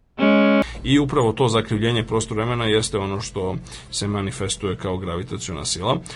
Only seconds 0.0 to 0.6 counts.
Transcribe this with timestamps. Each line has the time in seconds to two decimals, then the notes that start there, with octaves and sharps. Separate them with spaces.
0.19 G#3 C#4